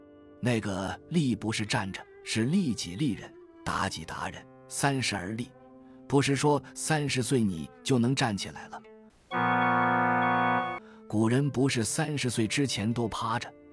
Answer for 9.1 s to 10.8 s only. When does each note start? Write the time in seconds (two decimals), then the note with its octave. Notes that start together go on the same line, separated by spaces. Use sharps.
9.31 A#2 F3 B3 C#6
9.61 C#6
10.22 C#6